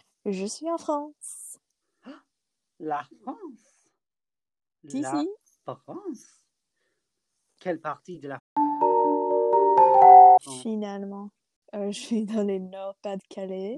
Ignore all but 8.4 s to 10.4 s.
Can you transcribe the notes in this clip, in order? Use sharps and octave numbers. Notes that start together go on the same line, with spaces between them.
D4 A5
F#4 A#4 D5 A#5
D4
F#4 A#4 D5
G4 A#5
C5 A5
G5
G4 F#5